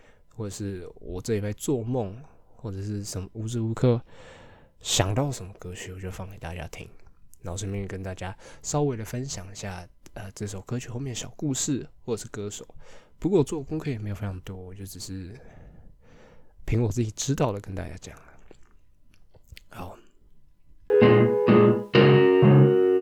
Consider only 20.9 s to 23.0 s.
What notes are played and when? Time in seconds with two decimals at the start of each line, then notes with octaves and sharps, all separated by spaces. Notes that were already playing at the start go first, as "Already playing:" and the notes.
Already playing: G#4 B4
21.02 A#2 G#3
21.48 A#2 G#3
21.95 C#3 G#3 F#4 A#4
22.42 C#3 G#3